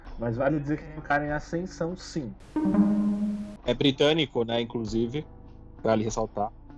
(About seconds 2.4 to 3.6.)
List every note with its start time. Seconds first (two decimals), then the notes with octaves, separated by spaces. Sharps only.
2.56 D#4
2.65 G3
2.74 G#3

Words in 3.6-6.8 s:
É britânico, né, inclusive, vale ressaltar